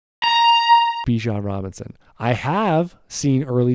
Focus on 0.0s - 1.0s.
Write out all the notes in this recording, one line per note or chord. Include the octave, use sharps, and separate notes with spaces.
A#5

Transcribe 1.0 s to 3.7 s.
Bijan Robinson. I have seen early